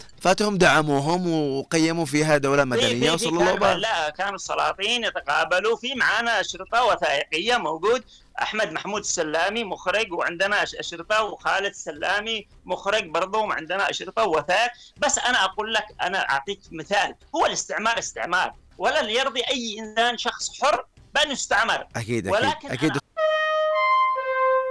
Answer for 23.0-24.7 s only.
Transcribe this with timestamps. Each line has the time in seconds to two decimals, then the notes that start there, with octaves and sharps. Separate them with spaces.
23.18 D#5
23.73 C6
24.16 C5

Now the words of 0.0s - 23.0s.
فاتهم دعموهم وقيموا فيها دولة مدنية وصلوا الله لا كانوا السلاطين يتقابلوا في معانا أشرطة وثائقية موجود أحمد محمود السلامي مخرج وعندنا أشرطة وخالد السلامي مخرج برضه وعندنا أشرطة وثائق بس أنا أقول لك أنا أعطيك مثال. هو الاستعمار استعمار ولن يرضي أي إنسان شخص حر بان يستعمر أكيد ولكن أكيد أنا